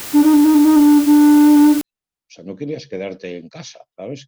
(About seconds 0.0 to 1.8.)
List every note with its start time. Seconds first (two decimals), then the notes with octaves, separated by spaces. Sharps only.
0.14 D4
0.24 D#4
0.33 D4
0.45 D#4
0.55 D4
0.65 D#4
0.76 D4
1.06 D4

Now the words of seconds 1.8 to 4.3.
O sea, no querías quedarte en casa, ¿sabes?